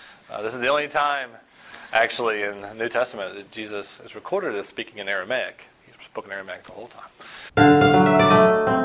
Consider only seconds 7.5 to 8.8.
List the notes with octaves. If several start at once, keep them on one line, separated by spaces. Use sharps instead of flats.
D3 F5
F5
F#3
E5
D5
A3 D#5
C4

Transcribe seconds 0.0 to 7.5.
Uh, this is the only time, actually, in the New Testament that Jesus is recorded as speaking in Aramaic. He's spoken Aramaic the whole time.